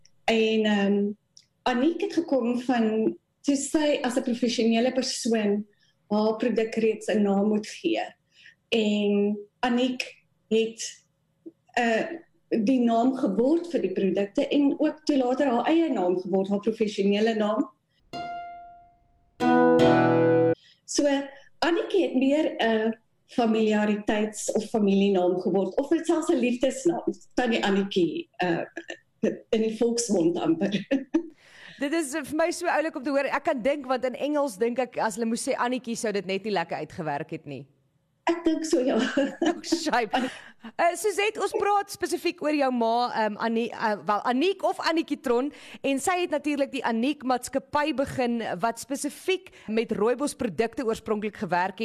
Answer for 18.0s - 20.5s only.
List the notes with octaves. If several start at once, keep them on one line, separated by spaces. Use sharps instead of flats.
F5
E3 B3
B2 E3 D4 E4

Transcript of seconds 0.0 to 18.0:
En ehm um, Aniek het gekom van toe sy as 'n professionele persoon haar produk reeds 'n naam moet gee. En Aniek het 'n uh, die naam geword vir die produkte en ook toe later haar eie naam geword, haar professionele naam.